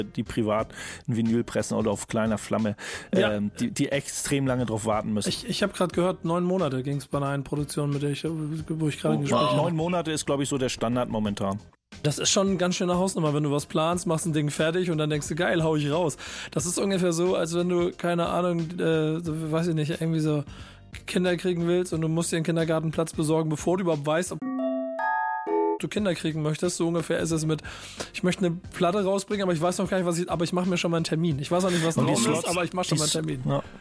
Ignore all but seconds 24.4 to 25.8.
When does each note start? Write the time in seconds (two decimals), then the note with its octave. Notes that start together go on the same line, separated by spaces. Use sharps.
24.42 C4
24.59 E5
24.99 F#5 A5 A#5 D#6 G#6
25.47 E4 G#4 B4 F5 A5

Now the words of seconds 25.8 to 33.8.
du Kinder kriegen möchtest. So ungefähr ist es mit, ich möchte eine Platte rausbringen, aber ich weiß noch gar nicht, was ich, aber ich mache mir schon mal einen Termin. Ich weiß auch nicht, was Und die drauf Slots- ist, aber ich mache schon mal einen Termin. Ja.